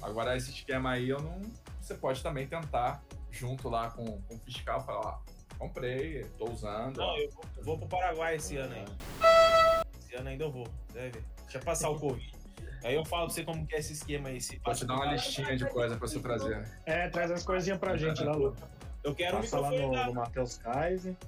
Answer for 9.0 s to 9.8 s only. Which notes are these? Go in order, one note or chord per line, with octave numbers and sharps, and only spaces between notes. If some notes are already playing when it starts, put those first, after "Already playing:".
E5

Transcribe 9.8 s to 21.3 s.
Esse ano ainda eu vou. Deve. Deixa eu passar o Covid. Aí eu falo pra você como que é esse esquema aí. Se Vou te dar uma listinha de coisas pra você trazer. É, traz as coisinhas pra gente lá, Lu. Eu quero um Passa lá microfone no, da. no Matheus Kaiser.